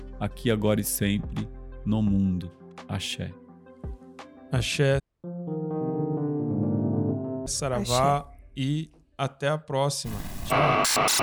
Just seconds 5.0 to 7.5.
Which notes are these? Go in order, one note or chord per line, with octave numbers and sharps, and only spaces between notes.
F3
D#3
D#3
C3
D3
D3
C3
A#2
G#2
A#2
C3
D3
C3
C3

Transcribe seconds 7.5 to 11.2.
Saravá e até a próxima.